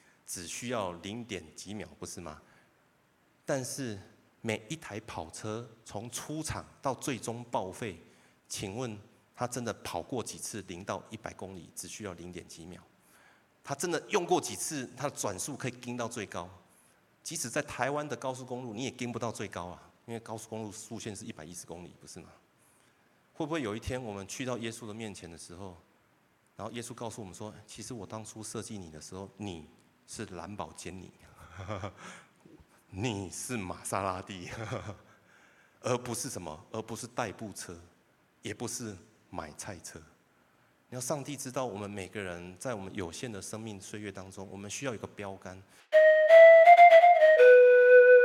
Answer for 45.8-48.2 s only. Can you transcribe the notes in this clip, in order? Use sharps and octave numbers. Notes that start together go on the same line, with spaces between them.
D#5
E5
F5
F5
E5
F5
E5
D#5
B4